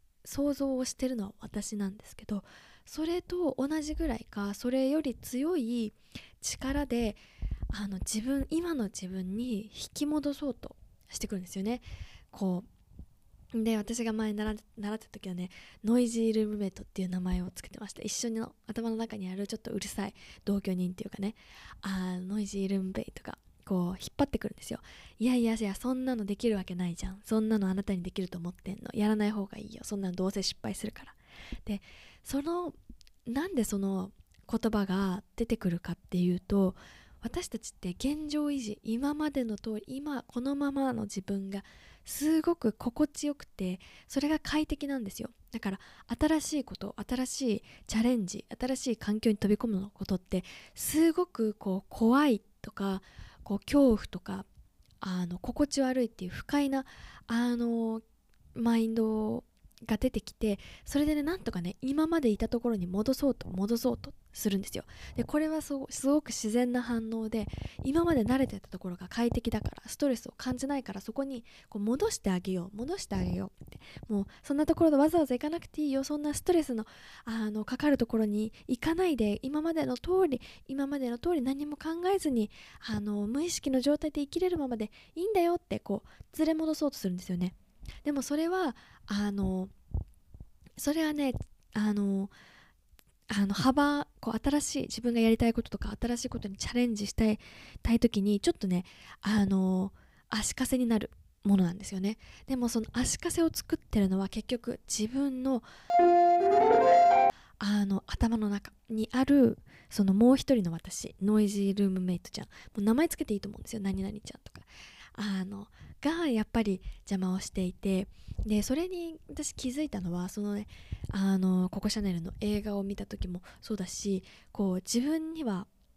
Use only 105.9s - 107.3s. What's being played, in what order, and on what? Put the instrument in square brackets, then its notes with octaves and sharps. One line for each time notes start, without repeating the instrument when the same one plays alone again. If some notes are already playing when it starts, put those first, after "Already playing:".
Already playing: [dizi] F5
[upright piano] F4
[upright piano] G4 [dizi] F5
[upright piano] G#4 [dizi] F5
[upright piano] A4 [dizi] F#5
[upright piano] A#4 [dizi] F5
[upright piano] C5 [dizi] F5
[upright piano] E5
G5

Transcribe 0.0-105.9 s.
想像をしてるのは私なんですけどそれと同じぐらいかそれより強い力であの自分今の自分に引き戻そうとしてくるんですよね。こうで私が前習習った時はねノイジールームメイトっていう名前をつけてました一緒の頭の中にあるちょっとうるさい同居人っていうかねあノイジールームメイトがこう引っ張ってくるんですよ。いやいやいやそんなのできるわけないじゃん。そんなのあなたにできると思ってんの。やらない方がいいよ。そんなのどうせ失敗するから。でそのなんでその言葉が出てくるかっていうと私たちって現状維持今までの通り今このままの自分がすごく心地よくてそれが快適なんですよ。だから新しいこと新しいチャレンジ新しい環境に飛び込むのことってすごくこう怖いとかこう恐怖とかあの心地悪いっていう不快なあのマインドが出てきてそれでねなんとかね今までいたところに戻そうと戻そうと。するんですよ。でこれはすごく自然な反応で今まで慣れてたところが快適だからストレスを感じないからそこにこう戻してあげよう戻してあげようって。もうそんなところでわざわざ行かなくていいよ。そんなストレスのあのかかるところに行かないで今までの通り今までの通り何も考えずにあの無意識の状態で生きれるままでいいんだよってこう連れ戻そうとするんですよね。でもそれはあのそれはねあのあの幅こう新しい自分がやりたいこととか新しいことにチャレンジしたいたい時にちょっとねあの足かせになるものなんですよね。でもその足かせを作ってるのは結局自分の